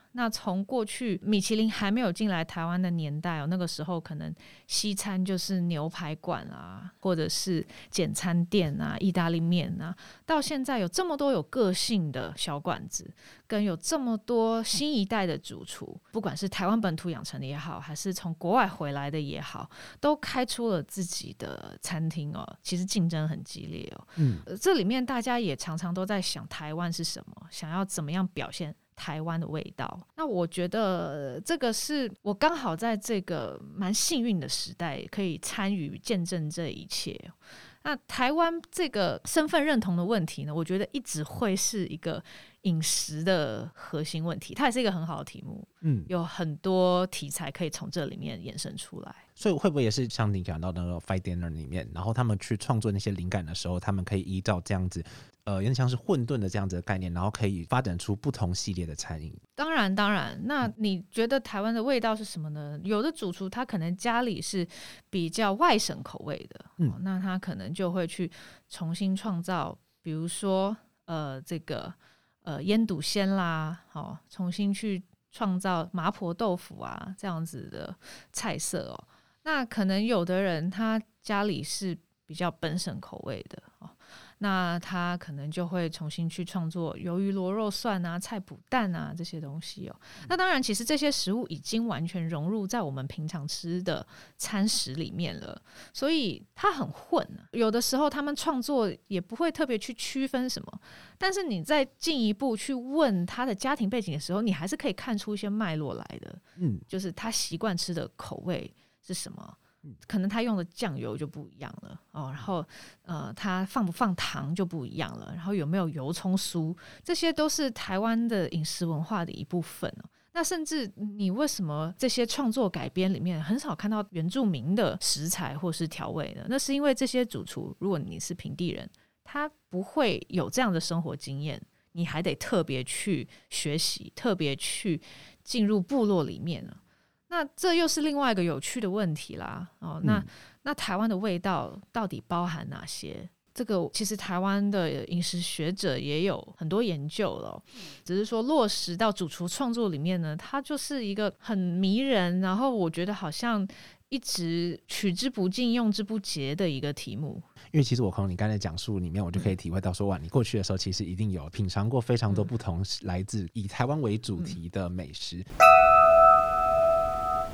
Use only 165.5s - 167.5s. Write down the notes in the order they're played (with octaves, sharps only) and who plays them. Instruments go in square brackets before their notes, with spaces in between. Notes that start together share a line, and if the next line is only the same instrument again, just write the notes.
[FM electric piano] E5 F#5 D#6 E6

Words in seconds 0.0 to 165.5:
那从过去米其林还没有进来台湾的年代哦，那个时候可能西餐就是牛排馆啊，或者是简餐店啊、意大利面啊，到现在有这么多有个性的小馆子，跟有这么多新一代的主厨，不管是台湾本土养成的也好，还是从国外回来的也好，都开出了自己的餐厅哦。其实竞争很激烈哦，嗯，这里面大家也常常都在想台湾是什么，想要怎么样表现。台湾的味道，那我觉得这个是我刚好在这个蛮幸运的时代，可以参与见证这一切。那台湾这个身份认同的问题呢，我觉得一直会是一个饮食的核心问题，它也是一个很好的题目。嗯，有很多题材可以从这里面延伸出来。所以会不会也是像你讲到的那个 Fight Dinner 里面，然后他们去创作那些灵感的时候，他们可以依照这样子，呃，有点像是混沌的这样子的概念，然后可以发展出不同系列的餐饮。当然，当然。那你觉得台湾的味道是什么呢？有的主厨他可能家里是比较外省口味的，嗯，那他可能就会去重新创造，比如说呃，这个呃腌笃鲜啦，好，重新去创造麻婆豆腐啊这样子的菜色哦。那可能有的人他家里是比较本省口味的哦，那他可能就会重新去创作鱿鱼螺肉蒜啊、菜脯蛋啊这些东西哦。那当然，其实这些食物已经完全融入在我们平常吃的餐食里面了，所以它很混。有的时候他们创作也不会特别去区分什么，但是你在进一步去问他的家庭背景的时候，你还是可以看出一些脉络来的。嗯，就是他习惯吃的口味。是什么？可能他用的酱油就不一样了哦，然后呃，他放不放糖就不一样了，然后有没有油葱酥，这些都是台湾的饮食文化的一部分哦。那甚至你为什么这些创作改编里面很少看到原住民的食材或是调味呢？那是因为这些主厨，如果你是平地人，他不会有这样的生活经验，你还得特别去学习，特别去进入部落里面了。那这又是另外一个有趣的问题啦。哦，那那台湾的味道到底包含哪些？这个其实台湾的饮食学者也有很多研究了，只是说落实到主厨创作里面呢，它就是一个很迷人，然后我觉得好像。一直取之不尽、用之不竭的一个题目。因为其实我从你刚才讲述里面，我就可以体会到说，哇，你过去的时候其实一定有品尝过非常多不同来自以台湾为主题的美食。